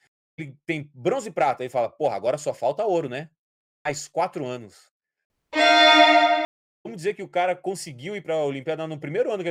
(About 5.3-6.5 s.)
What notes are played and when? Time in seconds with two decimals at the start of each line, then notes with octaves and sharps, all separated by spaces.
5.54 D#4 F5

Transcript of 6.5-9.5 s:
Vamos dizer que o cara conseguiu ir para a Olimpíada no primeiro ano que ele